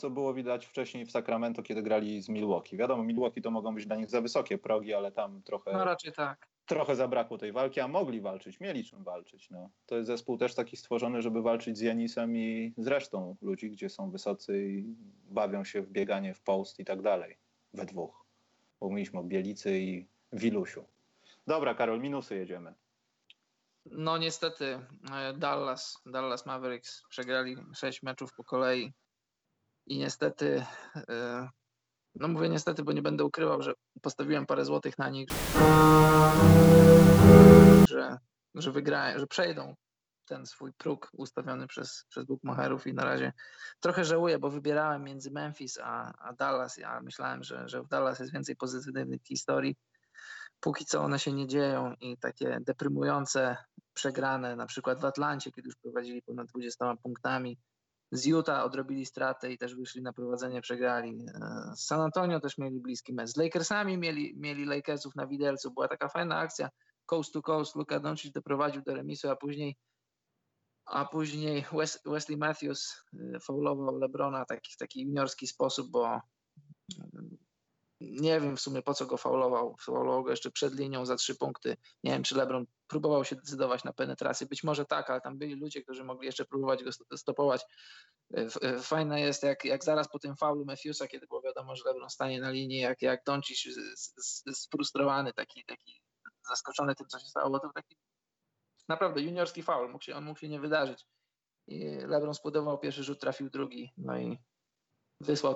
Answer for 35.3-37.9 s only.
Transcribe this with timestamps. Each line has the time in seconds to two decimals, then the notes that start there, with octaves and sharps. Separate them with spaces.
35.55 D#3
36.35 G2 E3
37.16 E2 G3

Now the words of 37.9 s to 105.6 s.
że, że wygrają, że przejdą ten swój próg ustawiony przez, przez bookmacherów i na razie trochę żałuję, bo wybierałem między Memphis a, a Dallas. Ja myślałem, że, że w Dallas jest więcej pozytywnych historii. Póki co one się nie dzieją i takie deprymujące przegrane, na przykład w Atlancie, kiedy już prowadzili ponad 20 punktami, z Utah odrobili stratę i też wyszli na prowadzenie, przegrali. E, z San Antonio też mieli bliski mecz. Z Lakersami mieli, mieli Lakersów na widelcu. Była taka fajna akcja coast to coast. Luka Doncic doprowadził do remisu, a później a później Wes, Wesley Matthews e, faulował LeBrona w taki, taki juniorski sposób, bo nie wiem w sumie po co go faulował. Faulował go jeszcze przed linią za trzy punkty. Nie wiem, czy LeBron próbował się decydować na penetrację. Być może tak, ale tam byli ludzie, którzy mogli jeszcze próbować go stopować. E, e, fajne jest, jak, jak zaraz po tym faulu Matthewsa, kiedy było wiadomo, że LeBron stanie na linii, jak, jak Doncic sfrustrowany, taki, taki zaskoczony tym, co się stało, to taki naprawdę juniorski faul, mógł się, on mógł się nie wydarzyć. I LeBron spodobał pierwszy rzut, trafił drugi, no i wysłał